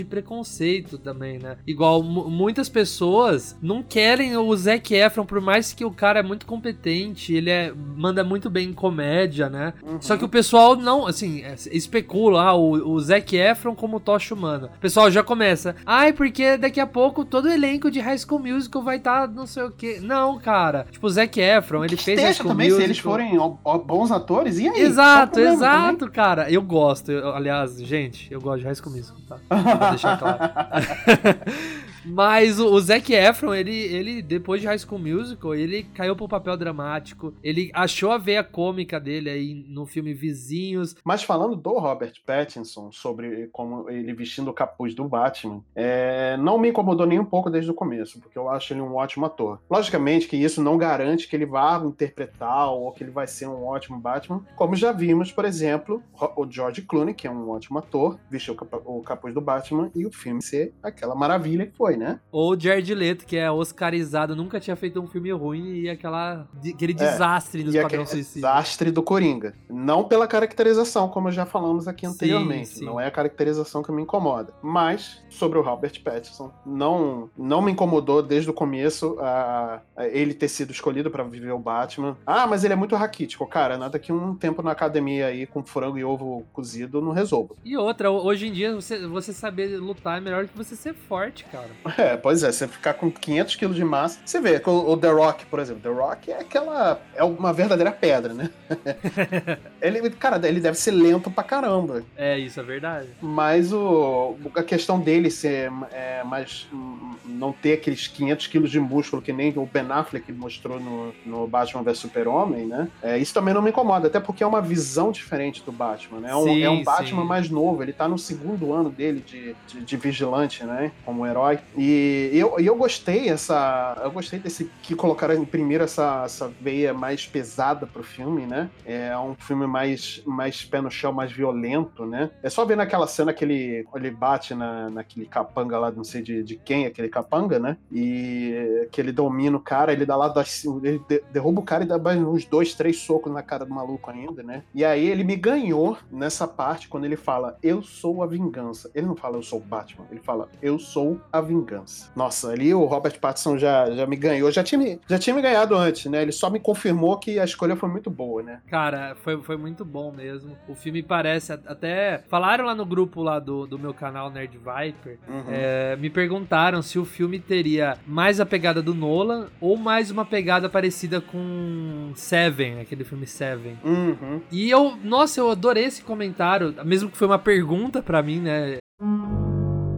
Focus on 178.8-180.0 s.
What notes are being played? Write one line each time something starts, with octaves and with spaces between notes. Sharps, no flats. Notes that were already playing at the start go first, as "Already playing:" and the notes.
G#3
G1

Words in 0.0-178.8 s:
preconceito também, né? Igual mu- muitas pessoas não querem o Zac Efron, por mais que o cara é muito competente, ele é, manda muito bem em comédia, né? Só que o pessoal não, assim, é, especula, ah, o, o Zac Efron como tocha humana. O pessoal já começa, ai, porque daqui a pouco todo o elenco de High School Musical vai estar não sei o quê. Não, cara. Tipo, o Zac Efron, ele fez High School também, Musical. se eles forem bons atores, e aí? Exato, problema exato, cara. Eu gosto. eu- aliás, gente, eu gosto de High School Musical, tá? Pra deixar claro. Mas o, o Zac Efron, ele, ele, depois de High School Musical, ele caiu pro papel dramático. Ele achou a veia cômica dele aí no filme Vizinhos. Mas falando do Robert Pattinson, sobre como ele vestindo o capuz do Batman, é, não me incomodou nem um pouco desde o começo, porque eu acho ele um ótimo ator. Logicamente que isso não garante que ele vá interpretar ou que ele vai ser um ótimo Batman, como já vimos, por exemplo, o George Clooney, que é um ótimo ator, vestiu o capuz do Batman e o filme ser aquela maravilha que foi, né? Ou o Jared Leto, que é oscarizado, nunca tinha feito um filme ruim e aquela, aquele desastre no É, Esquadrão Suicida. desastre do Coringa. Não pela caracterização, como já falamos aqui Sim, anteriormente. sim. Não é a caracterização que me incomoda. Mas, sobre o Robert Pattinson, não, não me incomodou desde o começo a, a ele ter sido escolhido pra viver o Batman. Ah, mas ele é muito raquítico. Cara, nada que um tempo na academia aí com frango e ovo cozido não resolva. E outra, hoje em dia, você, você saber lutar é melhor que você ser forte, cara. É, pois é, você ficar com 500 quilos de massa. Você vê, o The Rock, por exemplo. The Rock é aquela. É uma verdadeira pedra, né? ele, cara, ele deve ser lento pra caramba. É, isso é verdade. Mas o, a questão dele ser é, mais. não ter aqueles 500 quilos de músculo que nem o Ben Affleck mostrou no, no Batman vs Super-Homem, né? É, isso também não me incomoda, até porque é uma visão diferente do Batman, né? É um, Sim, é um Batman sim. mais novo, ele tá no segundo ano dele de, de, de vigilante, né? Como herói. E eu, eu gostei essa. Eu gostei desse que colocaram em primeiro essa, essa veia mais pesada pro filme, né? É um filme mais, mais pé no chão, mais violento, né? É só ver naquela cena que ele, ele bate na, naquele capanga lá, não sei de, de quem, aquele capanga, né? E que ele domina o cara, ele dá lá, dá, ele de- derruba o cara e dá mais uns dois, três socos na cara do maluco ainda, né? E aí ele me ganhou nessa parte quando ele fala, eu sou a vingança. Ele não fala, eu sou o Batman, ele fala, eu sou a vingança. Nossa, ali o Robert Pattinson já, já me ganhou, já tinha me, já tinha me ganhado antes, né? Ele só me confirmou que a escolha foi muito boa, né? Cara, foi, foi muito bom mesmo. O filme parece até. Falaram lá no grupo lá do, do meu canal Nerd Viper. Uhum. é, me perguntaram se o filme teria mais a pegada do Nolan ou mais uma pegada parecida com Seven, aquele filme Seven. Uhum. E eu, nossa, eu adorei esse comentário, mesmo que foi uma pergunta pra mim, né?